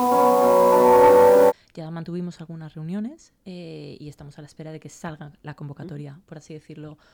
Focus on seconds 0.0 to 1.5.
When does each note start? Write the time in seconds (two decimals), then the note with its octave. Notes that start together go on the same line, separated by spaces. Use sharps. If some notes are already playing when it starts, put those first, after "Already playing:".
Already playing: B3
0.11 B2 F#3 C#4
0.41 B2 F#3
0.72 B2 F#3 D4
0.93 C#4
1.03 C#3 G3 D4
1.34 C#3 G3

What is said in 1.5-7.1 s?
Ya mantuvimos algunas reuniones eh, y estamos a la espera de que salga la convocatoria, por así decirlo,